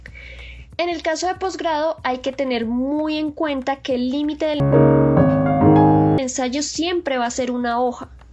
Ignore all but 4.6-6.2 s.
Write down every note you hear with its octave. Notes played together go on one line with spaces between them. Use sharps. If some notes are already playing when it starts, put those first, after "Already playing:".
Already playing: C#2 C#5
C#3 A#3 D#4 C#5
G#1 C#5
F5
G#2
D#3
G#5